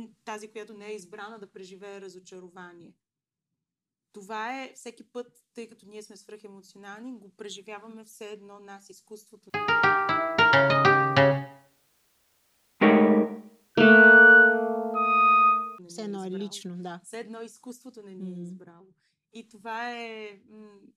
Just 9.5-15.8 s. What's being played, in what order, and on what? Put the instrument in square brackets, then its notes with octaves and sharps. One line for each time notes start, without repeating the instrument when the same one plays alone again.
[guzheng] G#4
A#4
G4
E4
A#4
C#3
D#5
G4
C#3
[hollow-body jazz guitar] G#3 A3 D#4 G4 A#4 C#5
[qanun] A3 A#3 [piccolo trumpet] F#6
[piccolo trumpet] D#6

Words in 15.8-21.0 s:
не ни все едно е лично, да. Все едно изкуството не ни е избрало. И това е м-